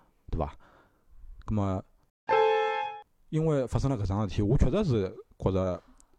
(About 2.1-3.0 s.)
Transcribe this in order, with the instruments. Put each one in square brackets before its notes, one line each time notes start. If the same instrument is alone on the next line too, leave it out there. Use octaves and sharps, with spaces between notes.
[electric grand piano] A4 C5 A5 [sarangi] G#5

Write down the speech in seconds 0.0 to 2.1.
对伐？葛末